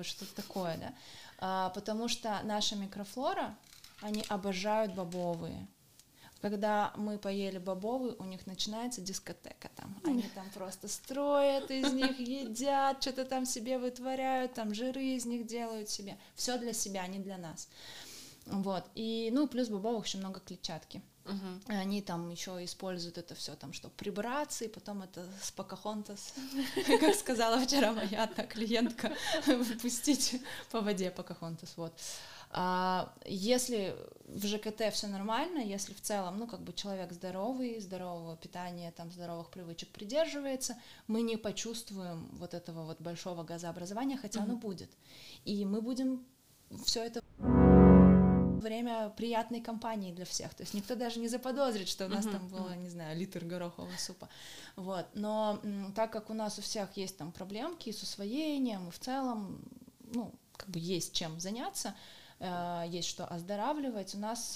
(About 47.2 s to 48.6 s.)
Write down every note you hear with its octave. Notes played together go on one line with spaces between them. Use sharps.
C#2 F#2 C#3 F#3 B3